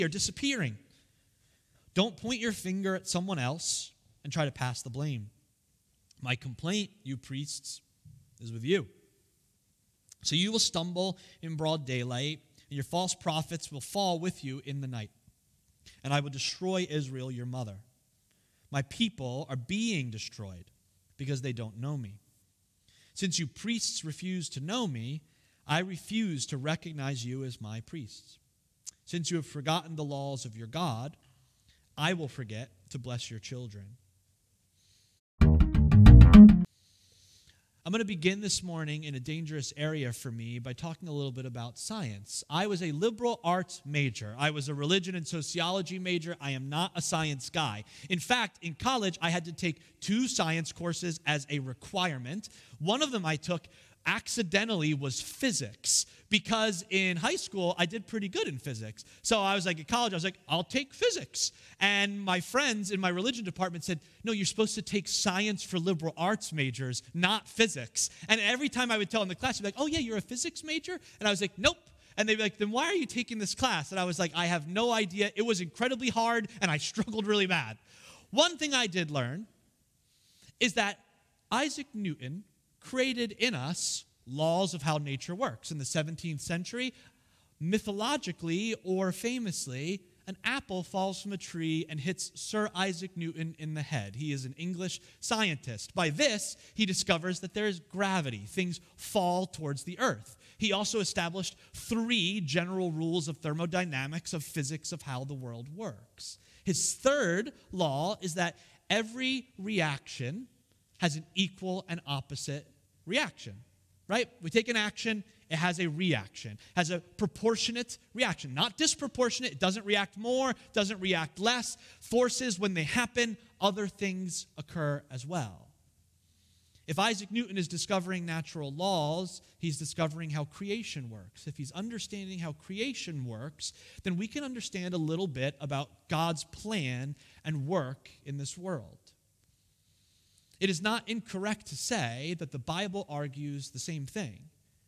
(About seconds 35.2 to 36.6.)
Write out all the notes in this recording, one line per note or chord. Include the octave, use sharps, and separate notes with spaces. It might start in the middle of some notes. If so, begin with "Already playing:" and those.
D#2
D#4
D2
G#2
A#1
E2
G#3
F3